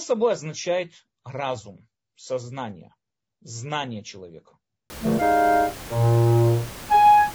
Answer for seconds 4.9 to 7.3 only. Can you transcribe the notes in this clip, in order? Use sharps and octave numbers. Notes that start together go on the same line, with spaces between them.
E2 A#2 D3 F3 A3
G3 G#3 D#4 F5
A#2
G#5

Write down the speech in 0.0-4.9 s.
собой означает разум, сознание, знание человека?